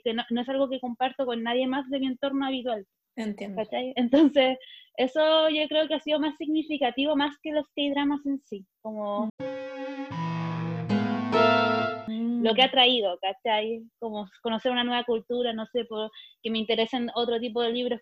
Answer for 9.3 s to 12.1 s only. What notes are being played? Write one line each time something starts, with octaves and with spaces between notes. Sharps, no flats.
C#4 C5
A#2 E3 B5
A2 G#3 B3 B4 F5
F4 A4 A#4 E5 F5